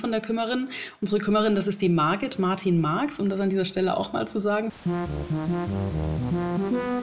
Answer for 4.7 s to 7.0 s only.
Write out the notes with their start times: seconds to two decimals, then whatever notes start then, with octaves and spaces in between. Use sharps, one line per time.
4.86 F3
5.06 D2
5.30 D#3
5.48 F3
5.67 G2
5.91 D#2
6.18 B2
6.31 F3
6.57 G3
6.71 B3